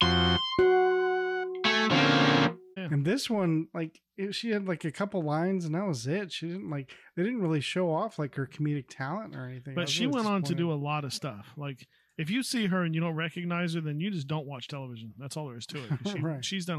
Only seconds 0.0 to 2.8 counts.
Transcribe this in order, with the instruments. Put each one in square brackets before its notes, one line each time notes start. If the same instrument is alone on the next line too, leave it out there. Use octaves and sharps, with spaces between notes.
[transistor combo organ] F2 F3 F#4 [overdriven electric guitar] C6
[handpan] F#4 [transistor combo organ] F#5
[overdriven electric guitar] A3 [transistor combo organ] G#5
[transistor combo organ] D3 C4 C#4 [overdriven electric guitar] F3 A#3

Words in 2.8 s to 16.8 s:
yeah. And this one, like, it, she had like a couple lines, and that was it. She didn't like they didn't really show off like her comedic talent or anything. But she really went on to do a lot of stuff. Like, if you see her and you don't recognize her, then you just don't watch television. That's all there is to it. She, Right. She's done